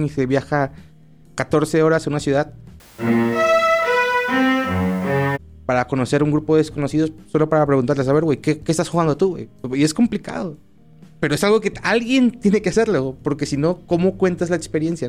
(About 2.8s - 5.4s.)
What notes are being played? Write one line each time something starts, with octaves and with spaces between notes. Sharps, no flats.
A#2
E5
B4
C4
F#2
C#3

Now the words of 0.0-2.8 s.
y se viaja 14 horas a una ciudad